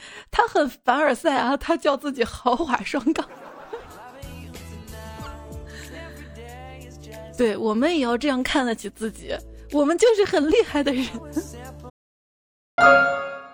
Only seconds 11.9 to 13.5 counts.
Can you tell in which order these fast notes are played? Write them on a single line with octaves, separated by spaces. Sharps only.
F5 F6 D#6 C#5